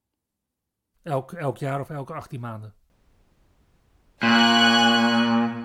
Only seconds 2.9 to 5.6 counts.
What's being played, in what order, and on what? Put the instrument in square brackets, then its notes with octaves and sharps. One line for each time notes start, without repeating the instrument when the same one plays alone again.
[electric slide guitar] A#2 [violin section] G#5 C#6 F#6